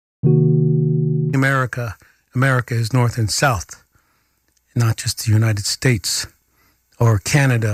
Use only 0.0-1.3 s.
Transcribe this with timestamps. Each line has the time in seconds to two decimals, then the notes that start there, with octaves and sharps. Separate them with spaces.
0.23 C3 D#3 A#3 F#4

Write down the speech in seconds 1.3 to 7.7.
America. America is North and South, not just the United States or Canada